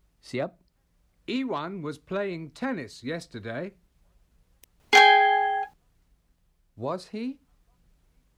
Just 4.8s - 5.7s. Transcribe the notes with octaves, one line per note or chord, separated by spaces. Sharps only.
G#4 G5 G#5